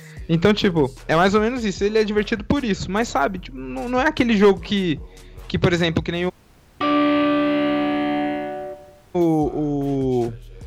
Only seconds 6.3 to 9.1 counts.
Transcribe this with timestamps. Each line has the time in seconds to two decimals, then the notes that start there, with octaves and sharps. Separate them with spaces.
6.81 D4 F#4 D5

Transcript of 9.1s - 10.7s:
O,